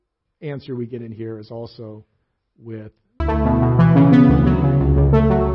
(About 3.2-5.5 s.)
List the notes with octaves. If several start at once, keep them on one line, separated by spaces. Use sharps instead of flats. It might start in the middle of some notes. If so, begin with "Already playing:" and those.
Already playing: D2 E4
A3
B2
B2
E3
C#3
B3
D2
F#3
C#3
C#2
C#2
A3
F#3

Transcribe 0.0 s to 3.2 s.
answer we get in here is also with